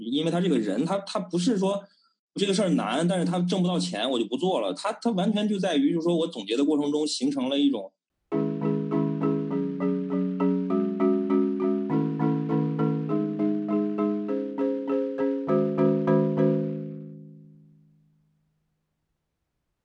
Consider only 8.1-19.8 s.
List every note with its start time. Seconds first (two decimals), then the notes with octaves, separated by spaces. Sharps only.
8.32 D#3 G#3 C#4 E4 G#4
8.61 D#3 G#3 C#4 E4 G#4
8.91 D#3 G#3 C#4 E4 G#4
9.21 D#3 G#3 C#4 E4 G#4
9.51 F#3 C#4 G#4
9.80 F#3 C#4 G#4
10.10 F#3 C#4 G#4
10.40 F#3 C#4 G#4
10.70 G#3 C#4 F#4
11.00 G#3 C#4 F#4
11.30 G#3 C#4 F#4
11.60 G#3 C#4 F#4
11.90 D#3 A3 C#4 E4 A4
12.20 D#3 A3 C#4 E4 A4
12.49 D#3 A3 C#4 E4 A4
12.79 D#3 A3 C#4 E4 A4
13.09 G#3 D#4 G#4
13.39 G#3 D#4 G#4
13.69 G#3 D#4 G#4
13.98 G#3 D#4 G#4
14.28 C#4 G#4 C5
14.58 C#4 G#4 C5
14.88 C#4 G#4 C5
15.18 C#4 G#4 C5
15.47 D#3 G#3 C#4 F#4 C5
15.78 D#3 G#3 C#4 F#4 C5
16.07 D#3 G#3 C#4 F#4 C5
16.37 D#3 G#3 C#4 F#4 C5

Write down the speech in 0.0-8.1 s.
因为他这个人，他他不是说这个事儿难，但是他挣不到钱，我就不做了。他他完全就在于，就是说我总结的过程中形成了一种